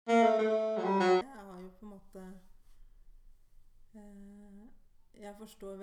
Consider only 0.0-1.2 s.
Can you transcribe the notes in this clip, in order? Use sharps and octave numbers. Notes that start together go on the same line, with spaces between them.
A#3
A3
A3
F#3
G3
F#3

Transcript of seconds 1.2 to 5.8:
har jo på en måte uh, jeg forstår